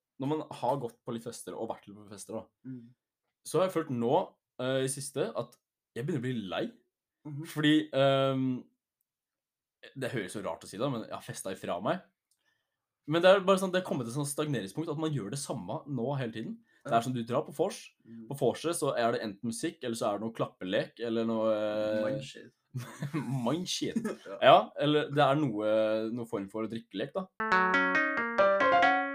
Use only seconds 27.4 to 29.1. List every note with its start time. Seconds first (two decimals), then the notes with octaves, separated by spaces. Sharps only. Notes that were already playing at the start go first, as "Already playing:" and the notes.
Already playing: A3
27.52 F#3
27.74 C#4
27.95 D#4
28.17 A#3
28.38 G3 D5
28.60 C#4 C5
28.72 F5
28.82 C#4 F#5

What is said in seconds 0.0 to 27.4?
Når man har gått på litt fester og vært litt på fester, da, så har jeg følt nå uh, i siste at jeg begynner å bli lei. Mhm. Fordi um, Det høres så rart å si det, men jeg har festa ifra meg. Men det er bare sånn, det er kommet til et sånn stagneringspunkt at man gjør det samme nå hele tiden. Det er som du drar på vors. Mm. På vorset så er det enten musikk, eller så er det noe klappelek, eller noe eh, Mindshit. Ja. Eller det er noe, noe form for drikkelek, da.